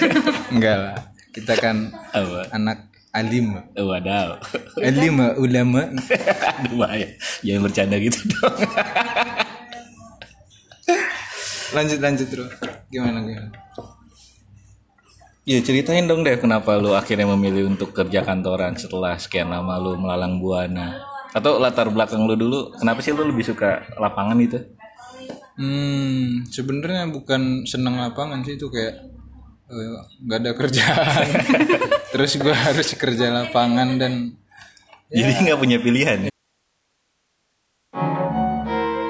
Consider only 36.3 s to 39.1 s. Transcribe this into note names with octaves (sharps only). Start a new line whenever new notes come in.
D3 D#3 F3 F#3 C#4 D#4
D2 F#5
E4 A#4 C5